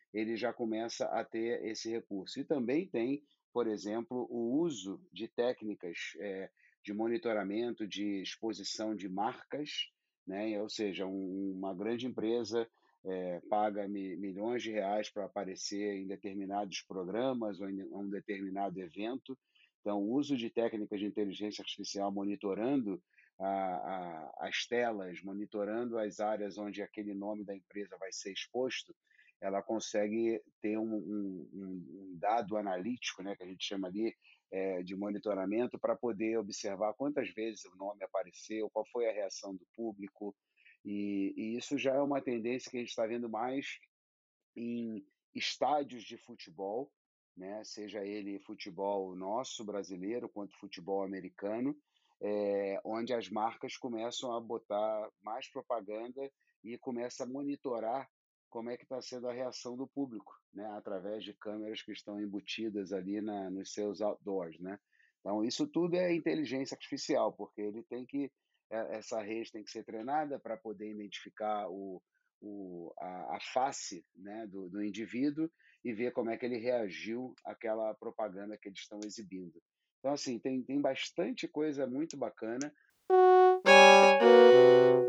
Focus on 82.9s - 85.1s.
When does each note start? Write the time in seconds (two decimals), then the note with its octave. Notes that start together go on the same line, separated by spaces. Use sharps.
83.10 F#4
83.66 G3 C#5 G#5
84.21 A#3 F#4 B4
84.53 C3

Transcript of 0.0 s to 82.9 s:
ele já começa a ter esse recurso. E também tem, por exemplo, o uso de técnicas é, de monitoramento de exposição de marcas né? ou seja, um, uma grande empresa é, paga mi, milhões de reais para aparecer em determinados programas ou em um determinado evento. Então, o uso de técnicas de inteligência artificial monitorando a, a, as telas, monitorando as áreas onde aquele nome da empresa vai ser exposto, ela consegue ter um, um, um dado analítico, né, que a gente chama ali é, de monitoramento, para poder observar quantas vezes o nome apareceu, qual foi a reação do público. E, e isso já é uma tendência que a gente está vendo mais em estádios de futebol, né, seja ele futebol nosso brasileiro quanto futebol americano, é, onde as marcas começam a botar mais propaganda e começa a monitorar como é que está sendo a reação do público, né, através de câmeras que estão embutidas ali na, nos seus outdoors, né. Então isso tudo é inteligência artificial, porque ele tem que é, essa rede tem que ser treinada para poder identificar o, o, a, a face né, do, do indivíduo e ver como é que ele reagiu àquela propaganda que eles estão exibindo. Então, assim, tem, tem bastante coisa muito bacana